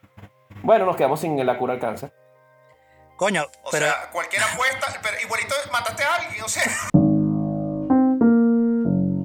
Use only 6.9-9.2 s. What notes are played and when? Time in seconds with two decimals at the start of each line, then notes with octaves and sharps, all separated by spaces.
6.94 G#1
7.90 C4
8.21 A#3
8.85 F#1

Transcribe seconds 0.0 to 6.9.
Bueno, nos quedamos sin la cura del cáncer. Coño, o sea, cualquier apuesta, pero igualito mataste a alguien, o sea,